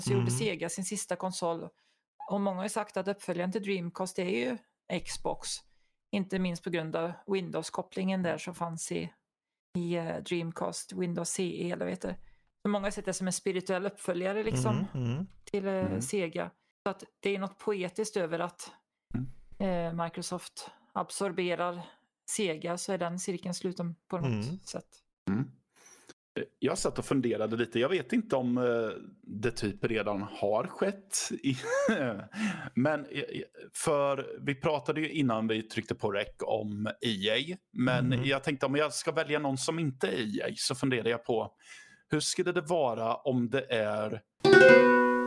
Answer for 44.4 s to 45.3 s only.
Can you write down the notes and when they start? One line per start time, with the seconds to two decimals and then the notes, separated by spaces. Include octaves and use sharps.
44.45 G4
44.53 F#4
44.61 C5
44.68 B3